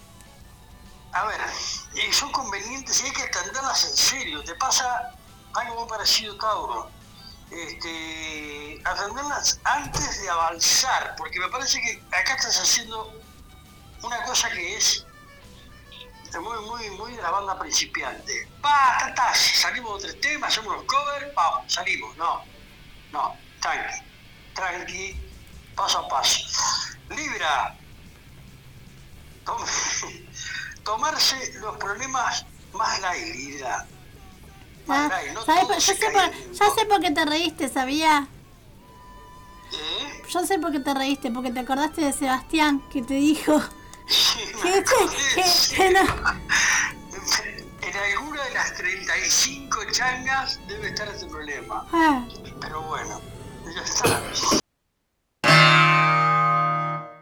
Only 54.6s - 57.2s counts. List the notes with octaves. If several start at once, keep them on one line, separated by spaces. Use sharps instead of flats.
A#2 D#3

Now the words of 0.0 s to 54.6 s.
A ver, eh, son convenientes y hay que atenderlas en serio. Te pasa algo muy parecido, Tauro este, atenderlas antes de avanzar, porque me parece que acá estás haciendo una cosa que es muy, muy, muy de la banda principiante. Pa, ta, ta, salimos de tres temas, hacemos los covers, vamos, salimos. No, no, tranqui, tranqui, paso a paso. Libra, tom- tomarse los problemas más light, Libra. Ah, Ay, no ¿sabes todo por- se yo, sé por, ya sé por qué te reíste, ¿sabía? ¿Eh? Yo sé por qué te reíste, porque te acordaste de Sebastián, que te dijo En alguna de las 35 changas debe estar este problema. Ah, Pero bueno, ya está.